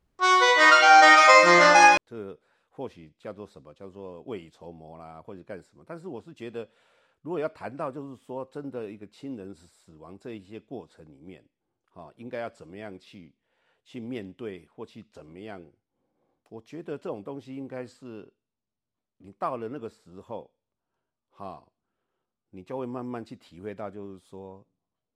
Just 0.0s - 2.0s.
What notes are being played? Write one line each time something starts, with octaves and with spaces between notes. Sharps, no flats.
F#4
B4
D#4
F6
G5
D#4
D#5
C5
F3
D4
G#5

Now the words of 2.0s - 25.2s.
这或许叫做什么叫做未雨绸缪啦，或者干什么？但是我是觉得，如果要谈到就是说真的一个亲人死亡这一些过程里面，哈，应该要怎么样去去面对，或去怎么样？我觉得这种东西应该是，你到了那个时候，哈，你就会慢慢去体会到，就是说，